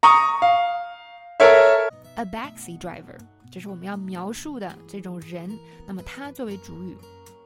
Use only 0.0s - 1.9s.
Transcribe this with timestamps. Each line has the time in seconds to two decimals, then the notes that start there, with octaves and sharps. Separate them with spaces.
0.03 A#5 C#6 D#6
0.42 F5
1.40 A4 A#4 C#5 E5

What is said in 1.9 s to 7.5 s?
，a backseat driver，这是我们要描述的这种人。那么它作为主语